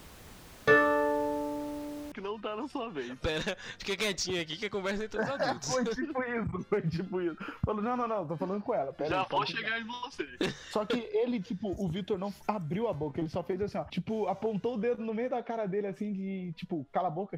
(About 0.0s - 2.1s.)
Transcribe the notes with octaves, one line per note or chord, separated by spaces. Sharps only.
D4 A4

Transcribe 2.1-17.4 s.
Que não tá na sua vez. Pera, fica quietinho aqui que a conversa é entre os adultos. Foi tipo isso, foi tipo isso. Falou, não, não, não, tô falando com ela. Pera Já aí, vou chegar em você. Só que ele, tipo, o Vitor não abriu a boca, ele só fez assim, ó. Tipo, apontou o dedo no meio da cara dele, assim, de, tipo, cala a boca,